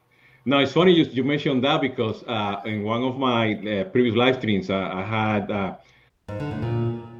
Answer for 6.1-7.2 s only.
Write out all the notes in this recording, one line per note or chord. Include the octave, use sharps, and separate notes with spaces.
G#2
D3
A2
A#2